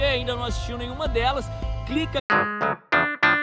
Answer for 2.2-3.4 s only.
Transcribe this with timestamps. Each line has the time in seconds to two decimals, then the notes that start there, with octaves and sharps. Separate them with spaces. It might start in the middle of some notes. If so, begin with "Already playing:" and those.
2.30 G#1 G2 D3 F#3 G#3
2.61 D2 C#3 F#3
2.92 E2 C#3 F3 D4
3.23 A2 F3 D4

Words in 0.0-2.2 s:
ainda não assistiu nenhuma delas, clica